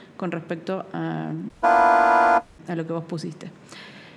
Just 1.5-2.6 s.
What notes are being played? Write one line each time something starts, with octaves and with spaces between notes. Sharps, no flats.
A#3 B3 D4 E4 F4 B4